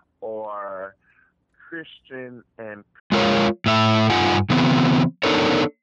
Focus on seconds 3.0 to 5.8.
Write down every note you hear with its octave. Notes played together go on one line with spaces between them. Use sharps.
G#3 F4 A#4 C#5 F5
A2 E5
G2 D#4 F4 F#5 G#5
C#3 E3 B3 C4
B3 D4 D#4 A4 A#4 C#5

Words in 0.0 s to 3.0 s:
or Christian and